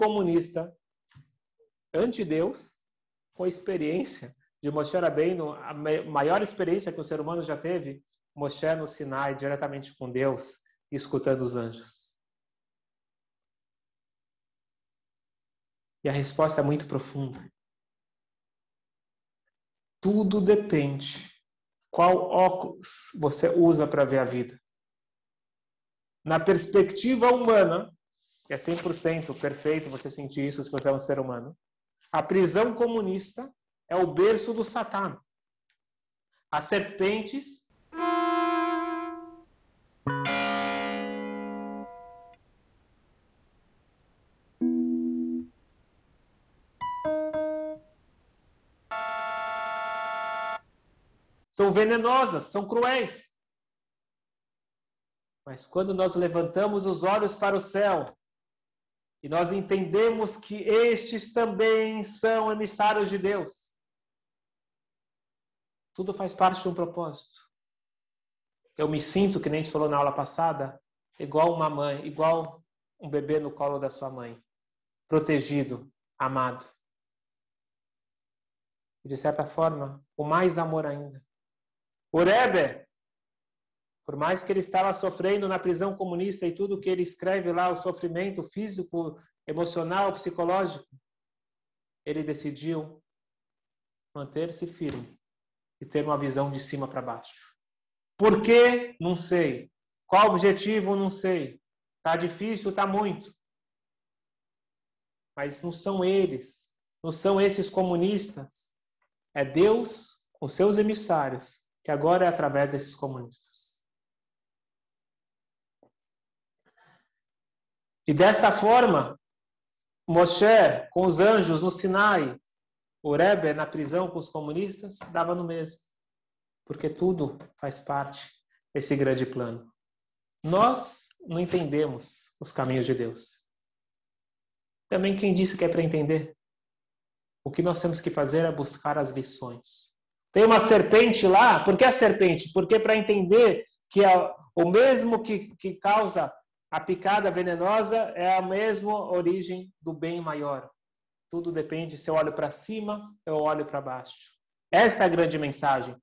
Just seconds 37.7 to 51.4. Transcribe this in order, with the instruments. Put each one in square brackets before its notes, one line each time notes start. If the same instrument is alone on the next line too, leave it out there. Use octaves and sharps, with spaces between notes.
[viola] E4 F4
[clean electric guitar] C#3 B4
[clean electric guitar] G#3 C#4 [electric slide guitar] B4 F5
[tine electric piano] B3 E4
[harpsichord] B5
D#4
D#4
[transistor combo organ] E5 F5 A5 C#6